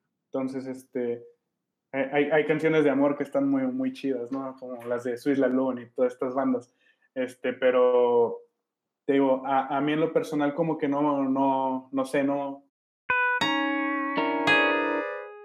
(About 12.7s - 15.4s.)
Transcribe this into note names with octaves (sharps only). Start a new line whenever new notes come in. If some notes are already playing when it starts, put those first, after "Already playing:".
B4
C#4 D#4 A#5
D4 E4 A#4
G#4 B4 C5 D5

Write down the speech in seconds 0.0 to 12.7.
Entonces, este, hay, hay canciones de amor que están muy, muy chidas, ¿no? Como las de Swiss Lone y todas estas bandas. Este, pero te digo, a, a, mí en lo personal como que no, no, no sé, no,